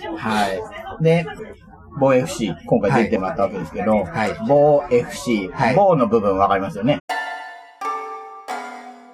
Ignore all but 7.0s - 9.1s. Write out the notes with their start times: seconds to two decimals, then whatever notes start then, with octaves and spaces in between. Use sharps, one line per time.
7.09 F5 F#5 A5 B5
7.81 G4 A4
8.48 G#3 B3 F5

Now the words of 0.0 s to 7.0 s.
はい。で、某 FC、今回出てもらったわけですけど、はい某 FC、はい某の部分わかりますよね？